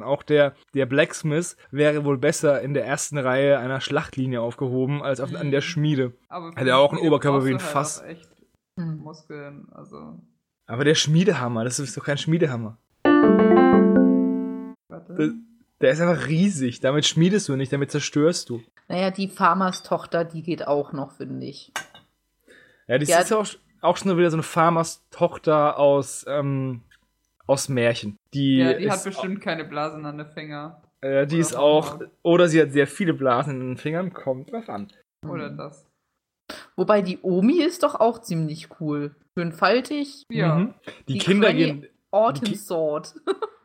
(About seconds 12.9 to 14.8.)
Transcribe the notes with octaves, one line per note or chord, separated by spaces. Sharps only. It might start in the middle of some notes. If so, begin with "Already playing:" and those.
D4 F4
G3 A3
A3
F4
C4
G3 A3
C4